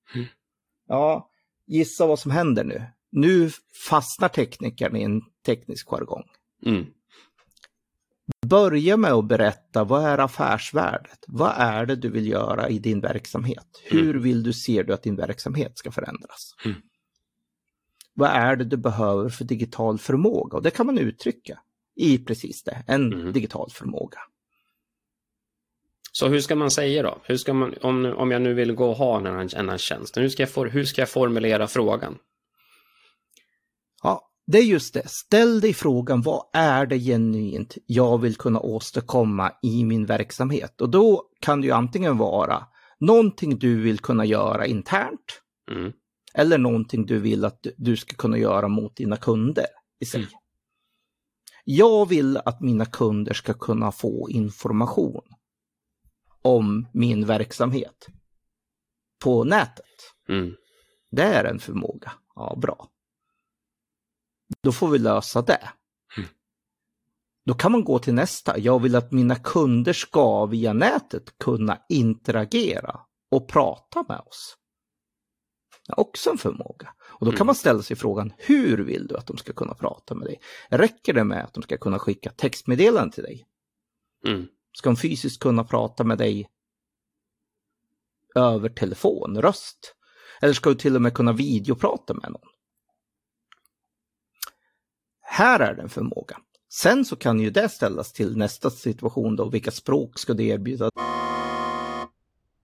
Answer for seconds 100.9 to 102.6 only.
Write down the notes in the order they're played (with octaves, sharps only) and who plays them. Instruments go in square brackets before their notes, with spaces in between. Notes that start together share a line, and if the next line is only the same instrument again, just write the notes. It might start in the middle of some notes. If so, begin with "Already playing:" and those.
[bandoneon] D#2 B3 F4 D#5 C6 C#6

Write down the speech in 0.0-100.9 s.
Mm. Ja, gissa vad som händer nu. Nu fastnar teknikern i en teknisk jargong. Mm. Börja med att berätta vad är affärsvärdet? Vad är det du vill göra i din verksamhet? Hur vill du se du att din verksamhet ska förändras? Mm. Vad är det du behöver för digital förmåga? Och det kan man uttrycka i precis det, en Mm. digital förmåga. Så hur ska man säga då? Hur ska man, om, om jag nu vill gå och ha den här, den här tjänsten, hur ska, jag for, hur ska jag formulera frågan? Ja, det är just det. Ställ dig frågan, vad är det genuint jag vill kunna åstadkomma i min verksamhet? Och då kan det ju antingen vara någonting du vill kunna göra internt Mm. Eller någonting du vill att du- ska kunna göra mot dina kunder i sig. Mm. Jag vill att mina kunder ska kunna få information om min verksamhet på nätet. Mm. Det är en förmåga. Ja, bra. Då får vi lösa det. Mm. Då kan man gå till nästa. Jag vill att mina kunder ska via nätet kunna interagera och prata med oss. Också en förmåga. Och då kan Mm. man ställa sig frågan, hur vill du att de ska kunna prata med dig? Räcker det med att de ska kunna skicka textmeddelanden till dig? Mm. Ska de fysiskt kunna prata med dig över telefon, röst? Eller ska du till och med kunna videoprata med någon? Här är det en förmåga. Sen så kan ju det ställas till nästa situation då, vilka språk ska du erbjuda